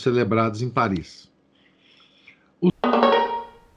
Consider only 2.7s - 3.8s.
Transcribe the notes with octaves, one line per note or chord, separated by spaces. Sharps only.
B3
A#3
C#5
A#4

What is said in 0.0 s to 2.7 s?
celebrados em Paris. O